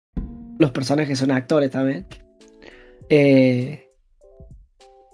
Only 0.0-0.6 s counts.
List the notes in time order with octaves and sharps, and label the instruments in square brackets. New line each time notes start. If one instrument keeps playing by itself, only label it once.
[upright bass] A#3